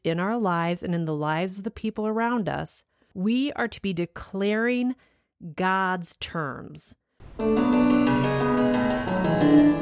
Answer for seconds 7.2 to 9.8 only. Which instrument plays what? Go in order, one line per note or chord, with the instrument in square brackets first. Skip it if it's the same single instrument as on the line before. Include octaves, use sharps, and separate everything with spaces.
[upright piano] A3 [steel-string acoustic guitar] D4
[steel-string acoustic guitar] F#3 [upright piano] B3
[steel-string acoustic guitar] D4
F#3
C#3
G#3
[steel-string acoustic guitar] C#3 [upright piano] B3
[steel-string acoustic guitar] G#3
A2
A2
[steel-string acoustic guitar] A2 [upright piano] F#3
[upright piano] E3 [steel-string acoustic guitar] G#3
[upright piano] D3 [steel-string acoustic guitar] D4
[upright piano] E3 [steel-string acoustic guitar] D4